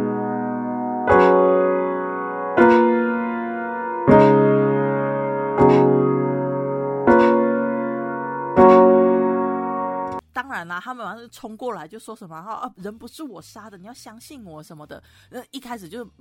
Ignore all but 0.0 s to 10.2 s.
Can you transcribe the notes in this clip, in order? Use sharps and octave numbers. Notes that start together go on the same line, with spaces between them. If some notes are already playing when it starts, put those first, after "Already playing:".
Already playing: B2 G#3 B3 D#4
F#3 C#4 G#4 B4
A#3 F4 B4
C#3 G#3 D#4
C#3 F#3 B3 D#4 G#4
A#3 C#4 F4 B4
F#3 A#3 C#4 F#4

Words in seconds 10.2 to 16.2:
当然啦，他们马上就冲过来，就说什么哈啊，人不是我杀的，你要相信我什么的。那一开始就